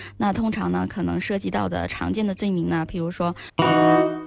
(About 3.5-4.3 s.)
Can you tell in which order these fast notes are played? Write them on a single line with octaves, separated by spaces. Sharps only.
E3 F#4 D#4